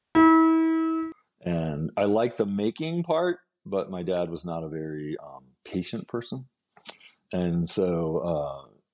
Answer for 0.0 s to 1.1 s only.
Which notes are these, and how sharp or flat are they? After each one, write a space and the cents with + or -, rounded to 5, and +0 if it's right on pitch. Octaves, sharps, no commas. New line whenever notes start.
E4 -35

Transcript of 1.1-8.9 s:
And I liked the making part, but my dad was not a very um, patient person, and so uh,